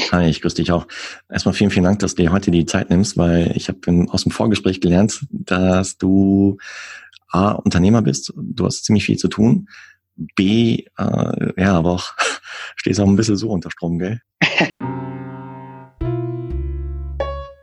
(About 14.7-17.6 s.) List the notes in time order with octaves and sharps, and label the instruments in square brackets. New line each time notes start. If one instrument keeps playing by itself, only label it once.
[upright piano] F#2 C3
[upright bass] B2 [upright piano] E4 F4
[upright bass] C#2
[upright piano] C#5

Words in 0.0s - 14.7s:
Hi, ich grüße dich auch. Erstmal vielen, vielen Dank, dass du dir heute die Zeit nimmst, weil ich habe aus dem Vorgespräch gelernt, dass du A, Unternehmer bist, du hast ziemlich viel zu tun, B, äh, ja, aber auch stehst auch ein bisschen so unter Strom, gell?